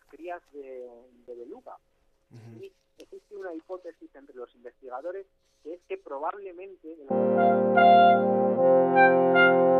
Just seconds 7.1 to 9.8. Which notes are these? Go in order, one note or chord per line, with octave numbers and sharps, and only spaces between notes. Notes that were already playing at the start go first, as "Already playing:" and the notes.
Already playing: A#2 G3 C4
F5
F5
C3 F3 C4
G5
F5